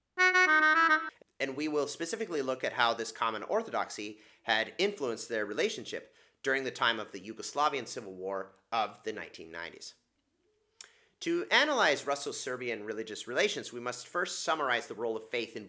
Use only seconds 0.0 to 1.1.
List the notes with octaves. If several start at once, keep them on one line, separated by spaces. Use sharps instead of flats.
F#4
F#4
D#4
D#4
E4
D#4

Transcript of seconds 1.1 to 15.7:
And we will specifically look at how this common orthodoxy had influenced their relationship during the time of the Yugoslavian Civil War of the 1990s. To analyze Russo Serbian religious relations, we must first summarize the role of faith in